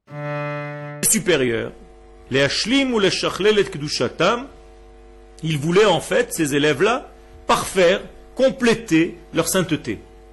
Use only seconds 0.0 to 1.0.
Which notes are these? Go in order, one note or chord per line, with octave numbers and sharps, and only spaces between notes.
D3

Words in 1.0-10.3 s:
supérieur, les Hashlim ou les Shachlelet Kedushatam, ils voulaient en fait, ces élèves-là, parfaire, compléter leur sainteté